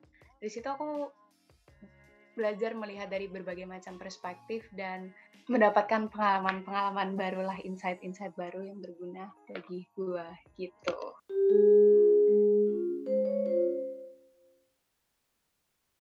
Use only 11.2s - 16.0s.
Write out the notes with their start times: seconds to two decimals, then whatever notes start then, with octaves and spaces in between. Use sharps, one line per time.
11.29 G4
11.50 G#3 G#4
11.89 C#4 F4
12.28 G#3
12.67 C#4 F4
13.06 G#3 C5
13.25 C#5
13.45 C#4 F4 C5